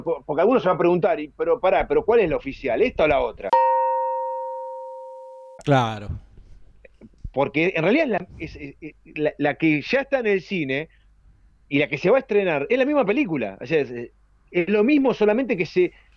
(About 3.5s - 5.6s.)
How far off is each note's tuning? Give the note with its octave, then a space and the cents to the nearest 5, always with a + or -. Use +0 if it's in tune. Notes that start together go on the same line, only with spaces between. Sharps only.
C5 +0 A#5 +0